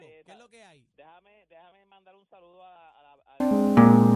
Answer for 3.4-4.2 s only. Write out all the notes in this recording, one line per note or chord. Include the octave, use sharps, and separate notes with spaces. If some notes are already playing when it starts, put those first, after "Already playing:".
Already playing: C4 D4
G#3
A#2 G#3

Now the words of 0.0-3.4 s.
¿Qué es ta- lo que hay? Déjame, déjame mandar un saludo a,